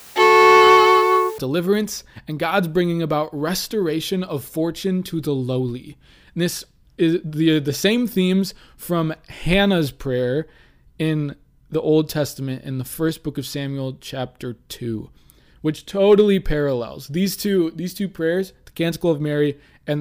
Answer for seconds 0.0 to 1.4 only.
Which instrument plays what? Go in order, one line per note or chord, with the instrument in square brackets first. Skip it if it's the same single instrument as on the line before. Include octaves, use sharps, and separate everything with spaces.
[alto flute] F#4 [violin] A4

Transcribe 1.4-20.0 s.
deliverance, and God's bringing about restoration of fortune to the lowly. And this is the the same themes from Hannah's prayer in the Old Testament in the first book of Samuel chapter 2, which totally parallels. These two these two prayers, the Canticle of Mary and